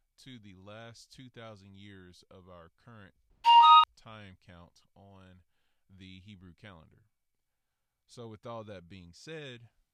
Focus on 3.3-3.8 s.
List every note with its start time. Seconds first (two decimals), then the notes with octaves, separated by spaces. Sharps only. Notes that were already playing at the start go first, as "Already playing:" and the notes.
3.45 A#5
3.61 D#6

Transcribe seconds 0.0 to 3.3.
to the last 2,000 years of our current